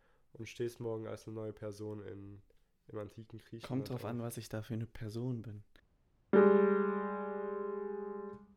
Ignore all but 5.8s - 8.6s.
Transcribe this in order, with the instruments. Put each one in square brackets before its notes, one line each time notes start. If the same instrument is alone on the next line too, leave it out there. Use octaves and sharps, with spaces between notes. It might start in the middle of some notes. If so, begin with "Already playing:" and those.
[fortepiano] G3 G#3